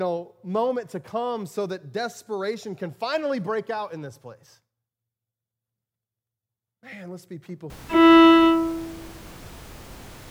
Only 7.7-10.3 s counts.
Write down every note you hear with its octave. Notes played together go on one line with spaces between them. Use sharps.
E4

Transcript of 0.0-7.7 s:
know, moment to come so that desperation can finally break out in this place. Man, let's be people